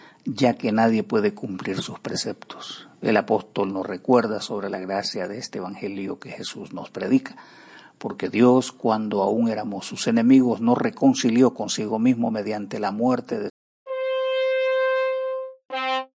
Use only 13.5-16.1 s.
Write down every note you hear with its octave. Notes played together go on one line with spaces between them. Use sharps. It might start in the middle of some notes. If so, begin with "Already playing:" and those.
C5
C4